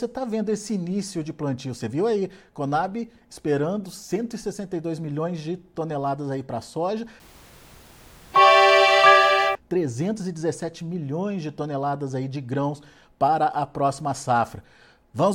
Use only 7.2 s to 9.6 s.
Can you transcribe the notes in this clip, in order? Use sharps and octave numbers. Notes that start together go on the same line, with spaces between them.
G4 D5 E5 C#6
D6 G#6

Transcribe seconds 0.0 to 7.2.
está vendo esse início de plantio. Você viu aí, Conab esperando 162 milhões de toneladas aí para soja,